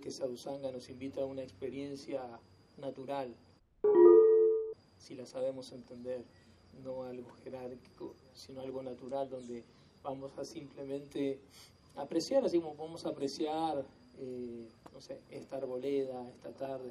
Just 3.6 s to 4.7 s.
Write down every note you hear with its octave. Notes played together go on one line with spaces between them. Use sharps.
G#4
F4
A4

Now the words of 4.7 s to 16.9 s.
si la sabemos entender, no algo jerárquico, sino algo natural donde vamos a simplemente apreciar, así como a apreciar, eh, no sé, esta arboleda, esta tarde,